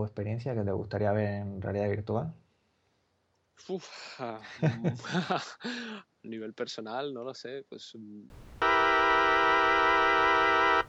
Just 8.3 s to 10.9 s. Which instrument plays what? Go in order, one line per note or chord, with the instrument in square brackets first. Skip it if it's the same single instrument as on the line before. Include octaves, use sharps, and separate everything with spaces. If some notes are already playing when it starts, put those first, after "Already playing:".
[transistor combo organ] E4 G4 A#4 B4